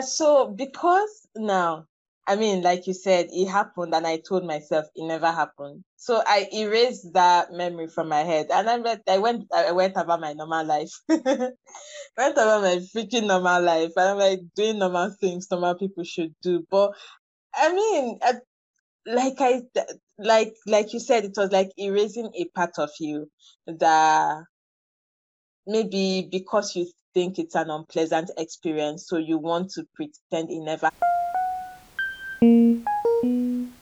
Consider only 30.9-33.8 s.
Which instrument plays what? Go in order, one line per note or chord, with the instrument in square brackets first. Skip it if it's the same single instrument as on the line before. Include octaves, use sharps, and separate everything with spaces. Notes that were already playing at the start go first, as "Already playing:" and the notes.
[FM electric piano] F5
F#5
G6
A#3
G#5
A#4
B3